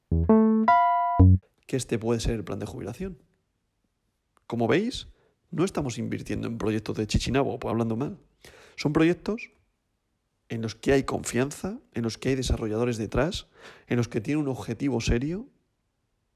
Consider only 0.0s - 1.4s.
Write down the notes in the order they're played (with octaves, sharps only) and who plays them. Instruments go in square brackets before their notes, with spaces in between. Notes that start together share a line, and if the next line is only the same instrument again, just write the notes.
[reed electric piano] E2
A3
F5 B5
[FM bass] F#2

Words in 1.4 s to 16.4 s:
que este puede ser el plan de jubilación? Como veis, no estamos invirtiendo en proyectos de chichinabo, pues hablando mal. Son proyectos en los que hay confianza, en los que hay desarrolladores detrás, en los que tiene un objetivo serio